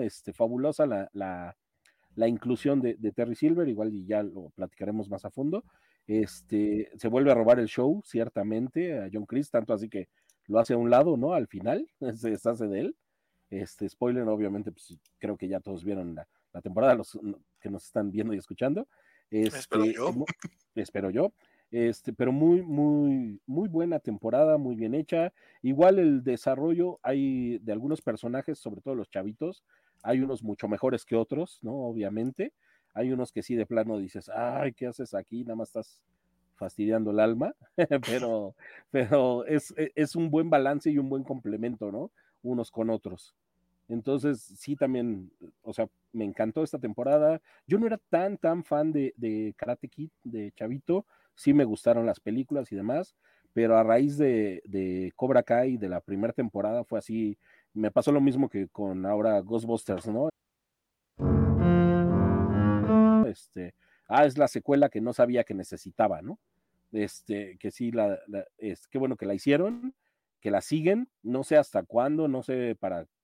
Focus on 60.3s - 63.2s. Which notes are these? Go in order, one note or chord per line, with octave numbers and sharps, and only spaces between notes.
F#1 D2
F3
F1 G2
G#2
A3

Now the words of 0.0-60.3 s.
Este, fabulosa la, la, la inclusión de, de, Terry Silver, igual y ya lo platicaremos más a fondo. Este, se vuelve a robar el show, ciertamente, a John Chris, tanto así que lo hace a un lado, ¿no? Al final, se deshace de él. Este, spoiler, obviamente, pues creo que ya todos vieron la, la temporada, los que nos están viendo y escuchando. Este, espero yo. espero yo. Este, pero muy, muy, muy buena temporada, muy bien hecha. Igual el desarrollo hay de algunos personajes, sobre todo los chavitos, hay unos mucho mejores que otros, ¿no? Obviamente. Hay unos que sí de plano dices, ay, ¿qué haces aquí? Nada más estás fastidiando el alma, pero, pero es, es, un buen balance y un buen complemento, ¿no? Unos con otros. Entonces, sí, también, o sea, me encantó esta temporada. Yo no era tan, tan fan de, de Karate Kid, de Chavito, sí me gustaron las películas y demás, pero a raíz de, de Cobra Kai, de la primera temporada, fue así, me pasó lo mismo que con ahora Ghostbusters, ¿no?